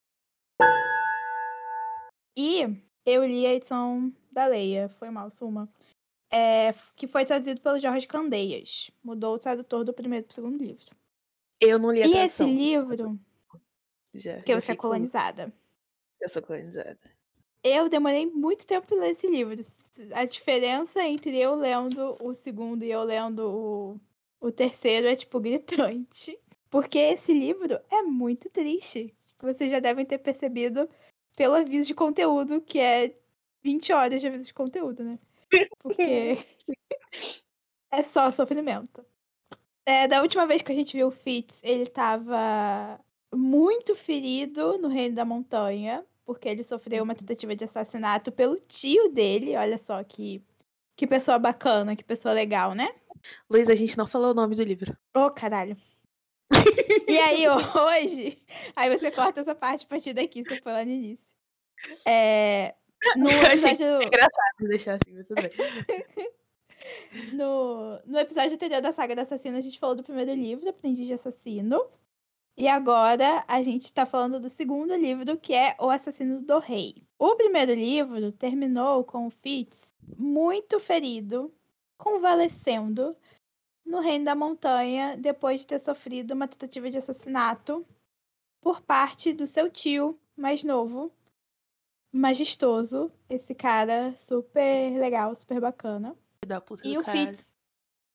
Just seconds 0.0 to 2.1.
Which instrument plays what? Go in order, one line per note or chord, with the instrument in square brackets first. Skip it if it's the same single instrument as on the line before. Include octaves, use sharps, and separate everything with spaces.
[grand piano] B4 A5 F#6 G#6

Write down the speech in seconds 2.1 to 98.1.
E eu li a edição da Leia. Foi mal, Suma. É, que foi traduzido pelo Jorge Candeias. Mudou o tradutor do primeiro para o segundo livro. Eu não li a E tradução. esse livro, Já, que já você é colonizada. Eu sou colonizada. Eu demorei muito tempo para ler esse livro. A diferença entre eu lendo o segundo e eu lendo o, o terceiro é, tipo, gritante. Porque esse livro é muito triste. Vocês já devem ter percebido pelo aviso de conteúdo, que é 20 horas de aviso de conteúdo, né? Porque é só sofrimento. É, da última vez que a gente viu o Fitz, ele tava muito ferido no Reino da Montanha, porque ele sofreu uma tentativa de assassinato pelo tio dele. Olha só que, que pessoa bacana, que pessoa legal, né? Luiz, a gente não falou o nome do livro. Ô, caralho. e aí, hoje. Aí você corta essa parte a partir daqui, você foi lá no início. É, no Eu achei episódio. Engraçado deixar assim, mas tudo bem. No, no episódio anterior da saga do assassino, a gente falou do primeiro livro, Aprendiz de Assassino. E agora a gente tá falando do segundo livro, que é O Assassino do Rei. O primeiro livro terminou com o Fitz muito ferido, convalescendo no Reino da Montanha depois de ter sofrido uma tentativa de assassinato por parte do seu tio mais novo, majestoso. Esse cara super legal, super bacana. E o. Fitz.